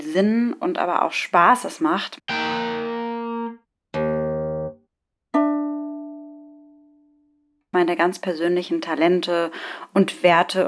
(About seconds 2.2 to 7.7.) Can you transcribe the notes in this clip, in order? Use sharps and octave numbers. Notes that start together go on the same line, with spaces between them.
A#3 G5
D#2
D4 E5